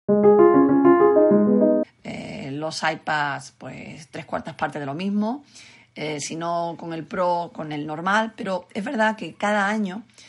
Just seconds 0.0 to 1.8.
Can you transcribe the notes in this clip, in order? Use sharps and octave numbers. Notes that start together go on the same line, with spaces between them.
G#3
G#4
F4
C#4
C#4
F4
G#4
D#4
G#3
B3
D#4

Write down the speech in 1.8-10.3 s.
eh, los iPads pues tres cuartas partes de lo mismo, si no con el Pro, con el normal, pero es verdad que cada año